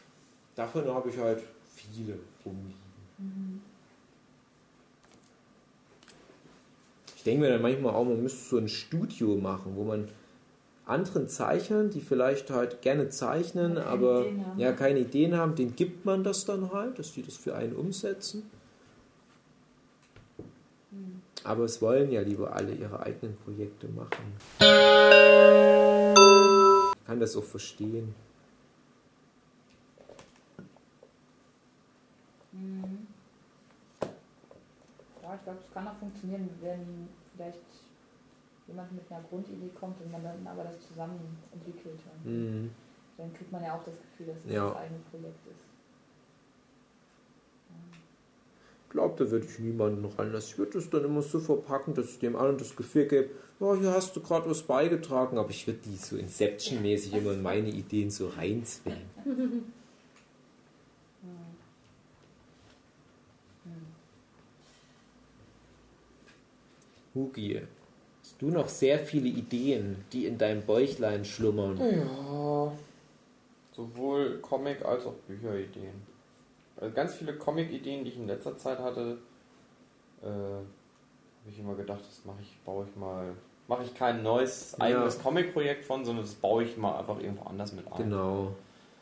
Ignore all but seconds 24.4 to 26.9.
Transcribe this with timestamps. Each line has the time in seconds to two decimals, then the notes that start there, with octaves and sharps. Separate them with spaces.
24.61 G#3 C#5 F#6
25.11 D5
26.16 G4 B5 E6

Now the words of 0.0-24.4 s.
davon habe ich halt viele rumliegen. Ich denke mir dann manchmal auch, man müsste so ein Studio machen, wo man anderen Zeichnern, die vielleicht halt gerne zeichnen, keine aber Ideen ja keine Ideen haben, denen gibt man das dann halt, dass die das für einen umsetzen. Hm. Aber es wollen ja lieber alle ihre eigenen Projekte machen.